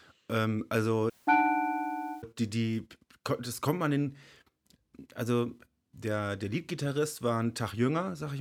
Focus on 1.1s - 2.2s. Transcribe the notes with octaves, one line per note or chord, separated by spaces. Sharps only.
D4 D#4 F#5 A5 F#6 D7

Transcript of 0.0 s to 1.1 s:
Ähm, also